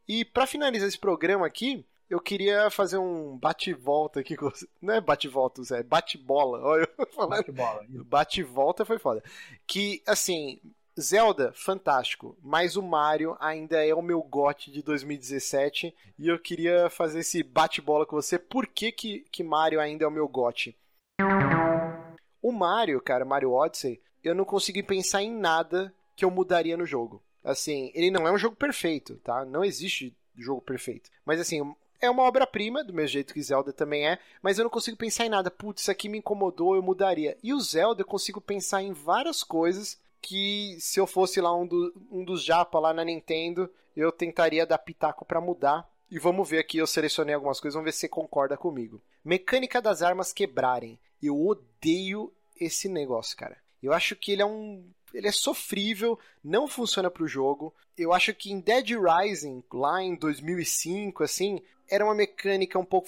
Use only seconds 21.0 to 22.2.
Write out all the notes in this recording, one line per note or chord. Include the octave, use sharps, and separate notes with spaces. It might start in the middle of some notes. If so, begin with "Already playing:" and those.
G3
G3
C#3
E3